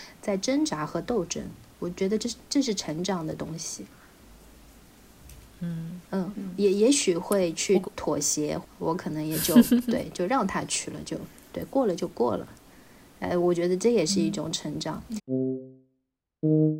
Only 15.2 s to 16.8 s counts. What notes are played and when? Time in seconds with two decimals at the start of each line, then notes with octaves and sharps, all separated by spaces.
15.29 C3
16.43 D#3